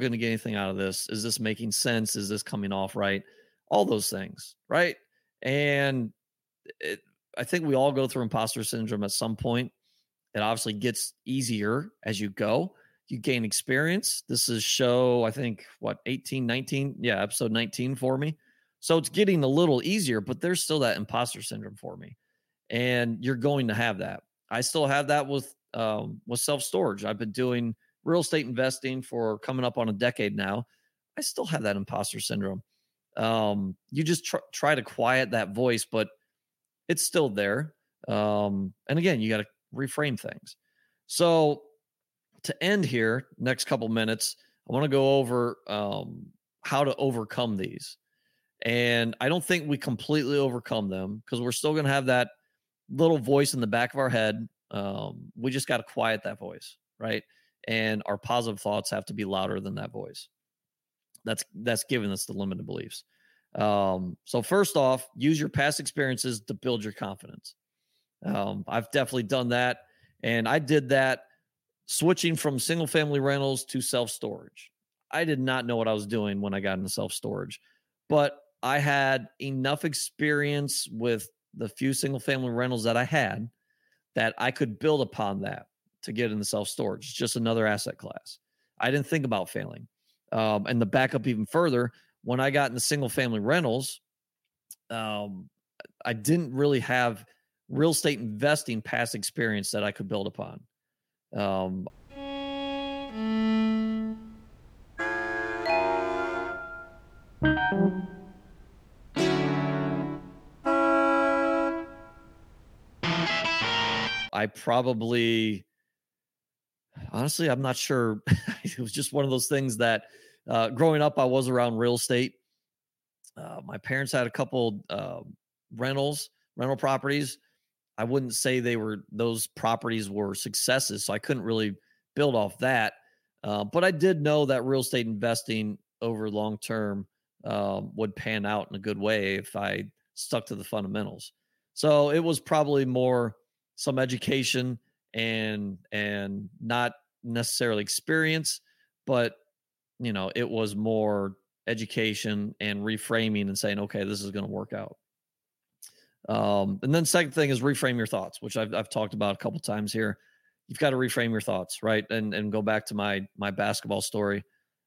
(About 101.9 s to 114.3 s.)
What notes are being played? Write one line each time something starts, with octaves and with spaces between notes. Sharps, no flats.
C#4
A3
A2 F4 G#6
F#2 F4 E5 G#5 A#5
F6
C#2 D#4 G6
F#5 A#5 G6
F3 G3
F#3
D3 F#3 C#4 E4 F#4
C#4 E4
E3 F3
G#4 E5
E4
A2 A#4
G5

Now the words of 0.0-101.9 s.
going to get anything out of this? Is this making sense? Is this coming off right? All those things, right? And it, I think we all go through imposter syndrome at some point. It obviously gets easier as you go. You gain experience. This is show, I think, what, 18, 19? Yeah, episode 19 for me. So it's getting a little easier, but there's still that imposter syndrome for me. And you're going to have that. I still have that with um, with self storage. I've been doing real estate investing for coming up on a decade now. I still have that imposter syndrome. Um, you just tr- try to quiet that voice, but it's still there. Um, and again, you got to reframe things. So to end here, next couple minutes, I want to go over um, how to overcome these. And I don't think we completely overcome them because we're still going to have that little voice in the back of our head um, we just got to quiet that voice, right? And our positive thoughts have to be louder than that voice. That's that's giving us the limited beliefs. Um, so first off, use your past experiences to build your confidence. Um, I've definitely done that, and I did that switching from single family rentals to self storage. I did not know what I was doing when I got into self storage, but I had enough experience with the few single family rentals that I had that I could build upon that to get into self storage. It's just another asset class. I didn't think about failing. Um, and the backup even further, when I got into single family rentals, um, I didn't really have real estate investing past experience that I could build upon. Um,